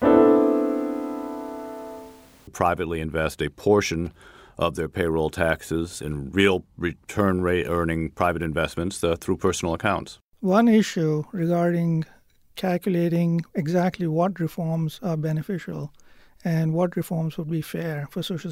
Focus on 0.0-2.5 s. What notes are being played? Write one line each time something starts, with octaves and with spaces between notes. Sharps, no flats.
B3 C4 D4 E4 A4